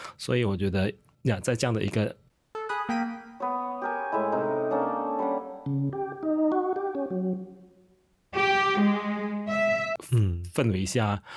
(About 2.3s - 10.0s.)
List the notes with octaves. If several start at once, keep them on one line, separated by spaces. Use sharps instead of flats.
A4
G#4 B5 D#6 F#6
A#3 G5 B6 D#7
B3 C#5
G4 A#4 G#5
A2 G#3 E4
C3 D#4 A#4
A#3 C#4 D4 A4
G3 C#4 F#5
C#3
G4
D#4
F#4
G4
C#4
F#3
G4
G#3
E5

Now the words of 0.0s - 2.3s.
所以我觉得呀，在这样的一个